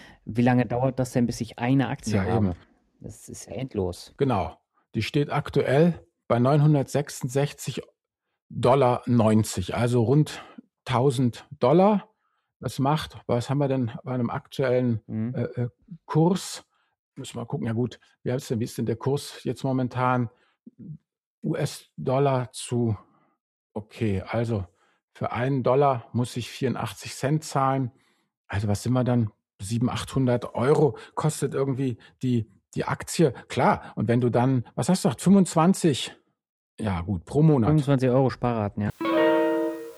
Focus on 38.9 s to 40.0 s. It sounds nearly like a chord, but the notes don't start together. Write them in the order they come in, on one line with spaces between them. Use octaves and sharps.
E4 C#5 C5 D#5 A#4